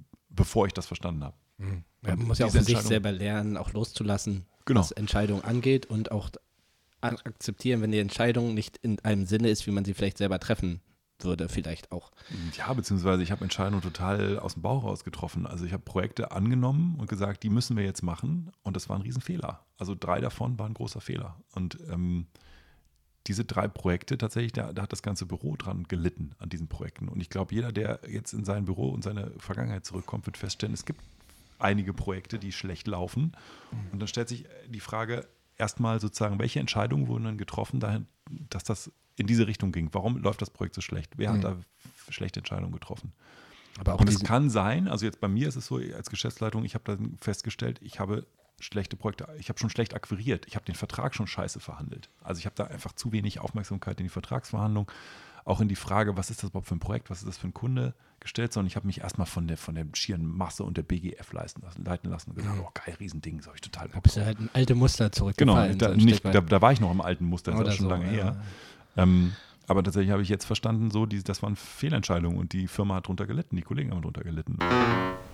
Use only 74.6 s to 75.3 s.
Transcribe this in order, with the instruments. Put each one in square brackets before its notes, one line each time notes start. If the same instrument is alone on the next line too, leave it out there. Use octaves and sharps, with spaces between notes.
[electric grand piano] F2
B2
A#2
F#2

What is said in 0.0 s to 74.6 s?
bevor ich das verstanden habe. Mhm. man muss ja auch für sich selber lernen, auch loszulassen, genau. was Entscheidungen angeht und auch akzeptieren, wenn die Entscheidung nicht in einem Sinne ist, wie man sie vielleicht selber treffen würde, vielleicht auch. Ja, beziehungsweise ich habe Entscheidungen total aus dem Bauch raus getroffen. Also ich habe Projekte angenommen und gesagt, die müssen wir jetzt machen und das war ein Riesenfehler. Also drei davon waren ein großer Fehler. Und ähm, diese drei Projekte tatsächlich, da, da, hat das ganze Büro dran gelitten an diesen Projekten. Und ich glaube, jeder, der jetzt in sein Büro und seine Vergangenheit zurückkommt, wird feststellen, es gibt einige Projekte, die schlecht laufen. Und dann stellt sich die Frage erstmal sozusagen, welche Entscheidungen wurden dann getroffen, dahin, dass das in diese Richtung ging? Warum läuft das Projekt so schlecht? Wer mhm. hat da schlechte Entscheidungen getroffen? Aber auch und es kann sein, also jetzt bei mir ist es so, als Geschäftsleitung, ich habe dann festgestellt, ich habe schlechte Projekte, ich habe schon schlecht akquiriert, ich habe den Vertrag schon scheiße verhandelt. Also ich habe da einfach zu wenig Aufmerksamkeit in die Vertragsverhandlung auch in die Frage, was ist das überhaupt für ein Projekt, was ist das für ein Kunde gestellt, sondern ich habe mich erstmal von der, von der schieren Masse und der BGF leisten lassen, leiten lassen und gesagt, mhm. oh geil, Riesending, so ich total. Da bist du halt ein alte Muster zurückgefallen. Genau, da, so nicht, da, da, war ich noch im alten Muster, das ist schon so, lange ja. her. Ähm, aber tatsächlich habe ich jetzt verstanden, so, die, das waren Fehlentscheidungen und die Firma hat drunter gelitten, die Kollegen haben drunter gelitten.